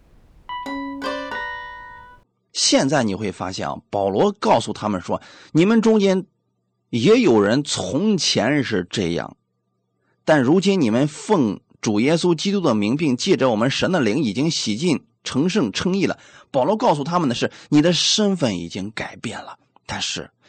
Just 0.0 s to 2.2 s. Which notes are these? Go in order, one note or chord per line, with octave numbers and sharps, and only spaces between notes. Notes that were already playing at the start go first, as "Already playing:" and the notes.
B5
C#4 B5
B4 C5 D5
B4 A#5 A#6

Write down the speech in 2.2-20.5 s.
现在你会发现啊，保罗告诉他们说：“你们中间也有人从前是这样，但如今你们奉主耶稣基督的名，并借着我们神的灵，已经洗净、成圣、称义了。”保罗告诉他们的是：你的身份已经改变了，但是